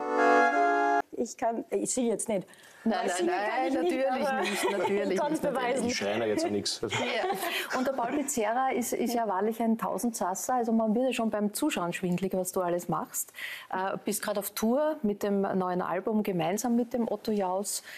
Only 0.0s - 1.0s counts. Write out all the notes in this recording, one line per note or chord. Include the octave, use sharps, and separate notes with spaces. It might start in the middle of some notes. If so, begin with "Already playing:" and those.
Already playing: B3 D4 F#4 A4
F5 G#5
D4 F4 G#4 F5 G#5